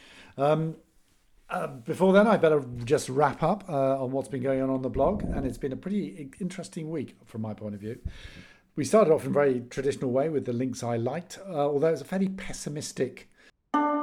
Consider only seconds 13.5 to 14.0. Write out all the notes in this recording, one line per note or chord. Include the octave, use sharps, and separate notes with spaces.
D4